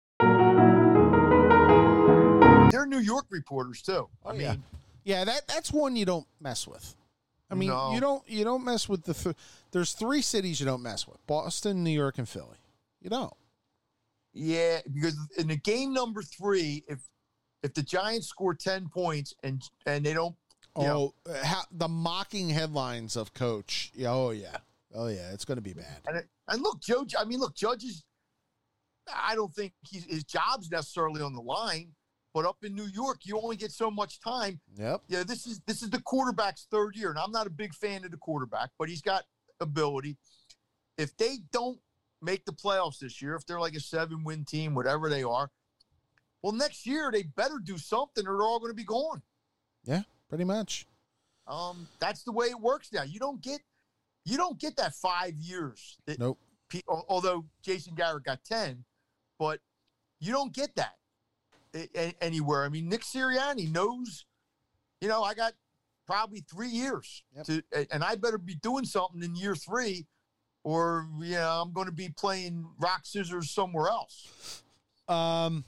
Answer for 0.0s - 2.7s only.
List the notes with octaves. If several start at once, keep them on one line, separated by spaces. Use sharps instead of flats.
A#2 F#3 A#4
F#4
A#2 F#3 E4
E4
E2 D#3 G#3 G#4
A#4
E2 D#3 G#3 B4
A#4
G#2 E3 G#3 G#4
G#2 E3 G#3
C#2 B2 G#3 A#4